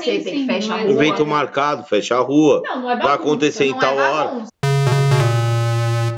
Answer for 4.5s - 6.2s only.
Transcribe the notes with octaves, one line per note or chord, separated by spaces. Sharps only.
C#3
B2
C#3
B2
A#2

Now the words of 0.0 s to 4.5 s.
sim, você tem sim, que fechar a rua. Evento marcado, fecha a rua. Não, não é Vai bagunça. acontecer em não é tal hora.